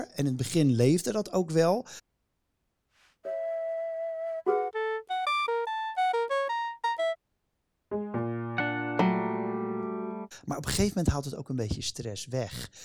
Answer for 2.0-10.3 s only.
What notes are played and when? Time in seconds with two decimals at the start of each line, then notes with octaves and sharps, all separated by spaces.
3.25 C#5 E5
4.46 F#4 G#4 B4 F#5
4.74 A4
5.10 F#5
5.26 D6
5.48 A#4
5.67 A5
5.97 F#5
6.14 A#4
6.30 C#5
6.49 A#5
6.84 A#5
6.98 E5
7.91 G#3
8.14 A#2
8.58 D4 F#5
8.99 F#3 G3 A3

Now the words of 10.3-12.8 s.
Maar op een gegeven moment haalt het ook een beetje stress weg.